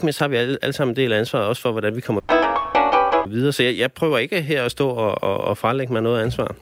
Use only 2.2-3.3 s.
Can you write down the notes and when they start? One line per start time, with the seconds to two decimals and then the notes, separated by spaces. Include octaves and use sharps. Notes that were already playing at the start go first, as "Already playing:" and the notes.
2.29 D#3 B3 E4
2.42 C#3 A#3
2.56 C#6
2.75 A#3 C#4 D4 F#4
2.92 C#4 G4 B4
3.12 E4 G#4 B4 C#5